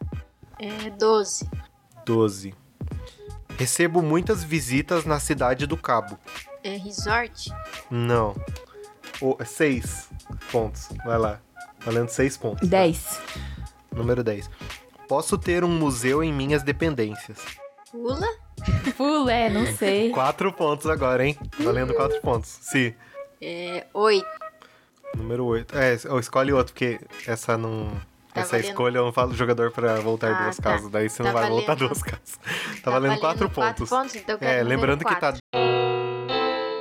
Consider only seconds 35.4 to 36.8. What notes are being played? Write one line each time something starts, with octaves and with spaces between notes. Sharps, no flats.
B2 A#3
C4 E4 A4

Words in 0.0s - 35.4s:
É 12. 12. Recebo muitas visitas na cidade do Cabo. É resort? Não. O, seis pontos. Vai lá. Valendo seis pontos. tá? 10. Número 10. Posso ter um museu em minhas dependências. Pula? Full, é, não sei. Quatro pontos agora, hein? Valendo quatro pontos. Se. É 8. Número 8. É, ou escolhe outro, porque essa não. Tá essa valendo- escolha eu não falo jogador pra voltar Ah, duas tá. casas. Daí você Tá não vai valendo- voltar duas casas. Tá, Tá valendo valendo quatro quatro pontos. pontos, então eu quero é, lembrando que tá quatro.